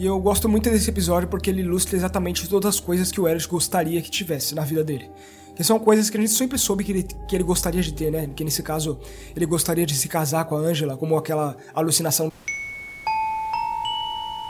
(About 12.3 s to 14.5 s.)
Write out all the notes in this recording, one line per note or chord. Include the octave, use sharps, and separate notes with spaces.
C#7
A5
A#5
F#7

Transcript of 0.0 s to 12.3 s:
eu gosto muito desse episódio porque ele ilustra exatamente todas as coisas que o Elliot gostaria que tivesse na vida dele. Que são coisas que a gente sempre soube que ele, que ele gostaria de ter, né? Que nesse caso ele gostaria de se casar com a Angela, como aquela alucinação